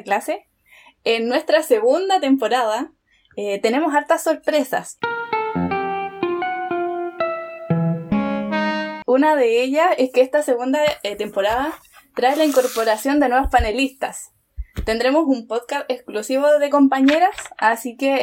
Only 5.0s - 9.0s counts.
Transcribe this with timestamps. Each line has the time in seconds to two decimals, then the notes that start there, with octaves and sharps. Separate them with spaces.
5.03 A#4
5.33 A4
5.55 F2
5.71 G4
6.23 F4
6.42 F#5
6.71 F4
7.20 E5
7.70 E3
8.12 G#3 C#4
8.52 D#4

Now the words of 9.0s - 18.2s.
Una de ellas es que esta segunda eh, temporada trae la incorporación de nuevos panelistas. Tendremos un podcast exclusivo de compañeras, así que